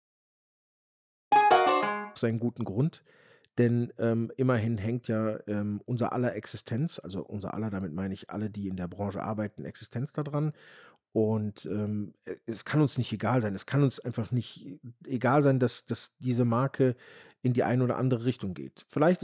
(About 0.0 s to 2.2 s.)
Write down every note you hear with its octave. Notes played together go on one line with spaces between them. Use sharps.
G#4 G#5
F#4 A#4 D#5 F5 F#5
D4 F#4 C5
G#3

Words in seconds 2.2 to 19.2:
seinen guten Grund, denn ähm, immerhin hängt ja ähm, unser aller Existenz, also unser aller, damit meine ich alle, die in der Branche arbeiten, Existenz daran. Und ähm, es kann uns nicht egal sein. Es kann uns einfach nicht egal sein, dass, dass diese Marke in die eine oder andere Richtung geht. Vielleicht